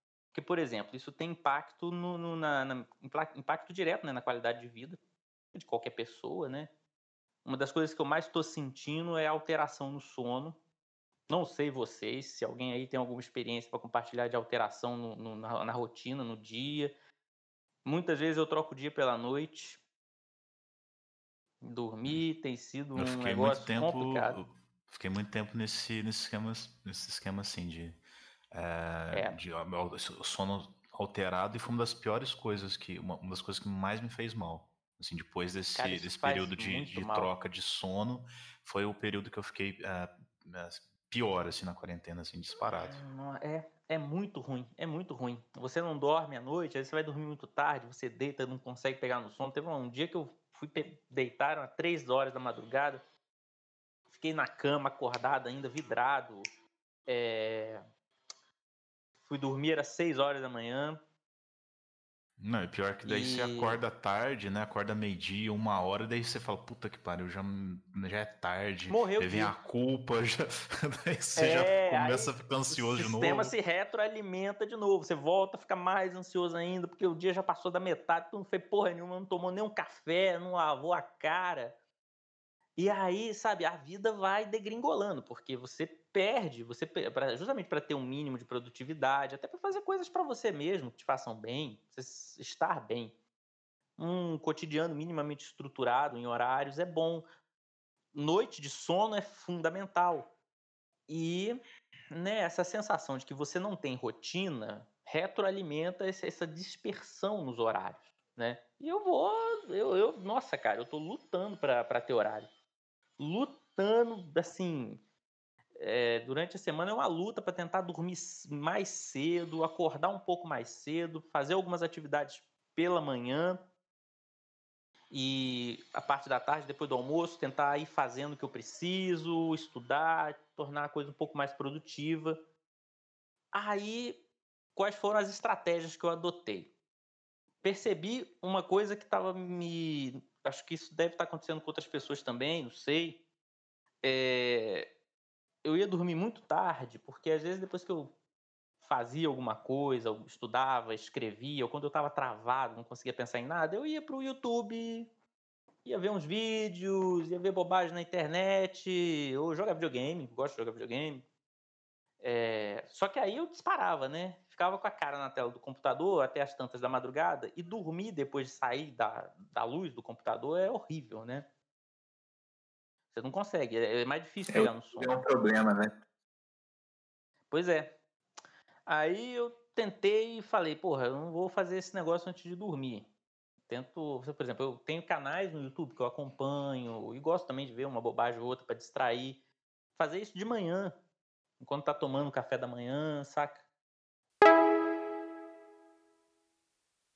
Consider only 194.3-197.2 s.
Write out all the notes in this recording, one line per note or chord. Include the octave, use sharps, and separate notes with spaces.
E4 G#4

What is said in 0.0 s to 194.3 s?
Porque, por exemplo, isso tem impacto no, no na, na, impacto direto né, na qualidade de vida de qualquer pessoa, né? Uma das coisas que eu mais estou sentindo é a alteração no sono. Não sei vocês, se alguém aí tem alguma experiência para compartilhar de alteração no, no, na, na, rotina, no dia. Muitas vezes eu troco o dia pela noite. Dormir tem sido um negócio tempo, complicado. Fiquei muito tempo nesse, nesse, esquema, nesse esquema assim de, é, é. de sono alterado e foi uma das piores coisas que uma, uma das coisas que mais me fez mal Assim, depois desse, Cara, desse período de, de troca de sono, foi o período que eu fiquei uh, pior, assim, na quarentena, assim, disparado. É, é muito ruim, é muito ruim. Você não dorme à noite, aí você vai dormir muito tarde, você deita, não consegue pegar no sono. Teve um dia que eu fui deitar às três horas da madrugada, fiquei na cama, acordado ainda, vidrado. É... Fui dormir às seis horas da manhã, não, é pior que daí e... você acorda tarde, né? Acorda meio-dia, uma hora, daí você fala, puta que pariu, já, já é tarde. Morreu. Aí vem a culpa, já, daí você é, já começa a ficar ansioso de novo. O sistema se retroalimenta de novo. Você volta, fica mais ansioso ainda, porque o dia já passou da metade, tu não fez porra nenhuma, não tomou nem um café, não lavou a cara. E aí, sabe, a vida vai degringolando, porque você perde, você justamente para ter um mínimo de produtividade, até para fazer coisas para você mesmo que te façam bem, você estar bem. Um cotidiano minimamente estruturado em horários é bom. Noite de sono é fundamental. E né, essa sensação de que você não tem rotina retroalimenta essa dispersão nos horários, né? E eu vou, eu, eu nossa, cara, eu tô lutando para ter horário lutando, assim, é, durante a semana é uma luta para tentar dormir mais cedo, acordar um pouco mais cedo, fazer algumas atividades pela manhã e a parte da tarde, depois do almoço, tentar ir fazendo o que eu preciso, estudar, tornar a coisa um pouco mais produtiva. Aí, quais foram as estratégias que eu adotei? Percebi uma coisa que estava me acho que isso deve estar acontecendo com outras pessoas também, não sei. É, eu ia dormir muito tarde, porque às vezes depois que eu fazia alguma coisa, estudava, escrevia, ou quando eu estava travado, não conseguia pensar em nada, eu ia para o YouTube, ia ver uns vídeos, ia ver bobagem na internet, ou jogar videogame, gosto de jogar videogame. É, só que aí eu disparava, né? Ficava com a cara na tela do computador até as tantas da madrugada e dormir depois de sair da, da luz do computador é horrível, né? Você não consegue, é, é mais difícil pegar no sono. É um problema, né? Pois é. Aí eu tentei e falei, porra, eu não vou fazer esse negócio antes de dormir. Tento, por exemplo, eu tenho canais no YouTube que eu acompanho e gosto também de ver uma bobagem ou outra para distrair. Fazer isso de manhã, enquanto tá tomando café da manhã, saca?